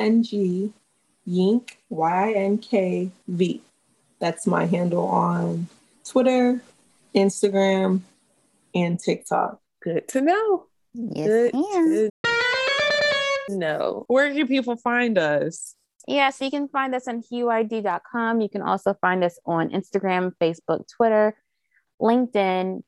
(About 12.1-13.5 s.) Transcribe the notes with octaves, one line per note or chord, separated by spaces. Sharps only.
A#4
B4
C5
C#5
D5
D5
D5
C#5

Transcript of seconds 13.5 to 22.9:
to know. Where can people find us? Yeah, so you can find us on hueid.com. You can also find us on Instagram, Facebook, Twitter, LinkedIn,